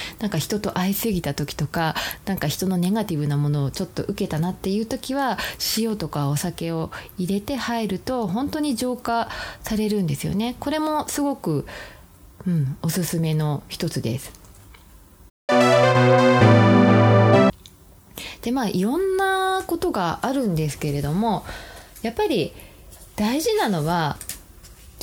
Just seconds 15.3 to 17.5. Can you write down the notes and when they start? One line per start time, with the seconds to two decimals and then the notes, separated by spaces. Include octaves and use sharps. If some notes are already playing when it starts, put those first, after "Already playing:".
15.49 B2 B3 D5
15.60 E5
15.72 D5
15.83 C5
15.95 B2 B3 C5
16.18 C5
16.41 A2 G3 B3 D5
16.87 A2 G3 B3
17.33 C3 G3 E5